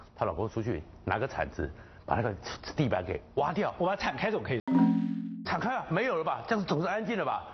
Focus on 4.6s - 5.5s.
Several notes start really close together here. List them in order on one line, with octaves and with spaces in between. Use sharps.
C4 F3 C#4 A3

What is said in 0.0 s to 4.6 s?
她老公出去拿个铲子。把那个地板给挖掉，我把它铲开总可以。